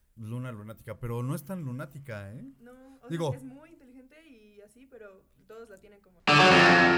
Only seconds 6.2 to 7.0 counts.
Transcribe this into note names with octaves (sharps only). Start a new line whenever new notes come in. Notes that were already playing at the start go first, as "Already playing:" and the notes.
D3
F#3
F2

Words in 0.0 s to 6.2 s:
Luna lunática, pero no es tan lunática, ¿eh? No, o Digo- sea, es muy inteligente y así, pero todos la tienen como...